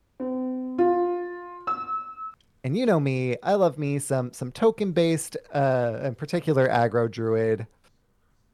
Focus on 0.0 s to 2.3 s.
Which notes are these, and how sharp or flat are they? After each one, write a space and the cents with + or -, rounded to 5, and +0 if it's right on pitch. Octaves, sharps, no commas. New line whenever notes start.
C4 -40
F4 +15
E6 -30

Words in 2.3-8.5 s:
And you know me, I love me some some token based, uh, in particular aggro druid.